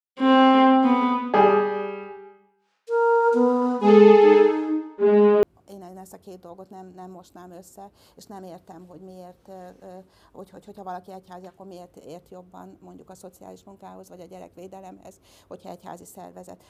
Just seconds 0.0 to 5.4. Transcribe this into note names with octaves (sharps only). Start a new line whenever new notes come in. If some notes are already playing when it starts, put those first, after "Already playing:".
C4
B3
G3 G#4
A#4
B3
G#3 G#4 A4
D#4
G#3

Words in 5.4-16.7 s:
én ezt a két dolgot nem, nem mostnám össze, és nem értem, hogy miért, hogy, hogy, hogyha valaki egyházi, akkor miért ért jobban mondjuk a szociális munkához, vagy a gyerekvédelemhez, hogyha egyházi szervezet.